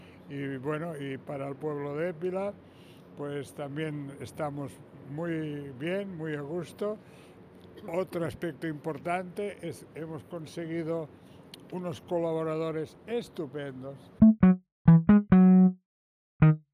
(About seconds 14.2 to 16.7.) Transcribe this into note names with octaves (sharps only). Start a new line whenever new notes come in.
A3
F#3
E3
G#3
F#3
D#3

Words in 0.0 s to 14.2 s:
Y bueno, y para el pueblo de Épila, pues también estamos muy bien, muy a gusto. Otro aspecto importante es hemos conseguido unos colaboradores estupendos.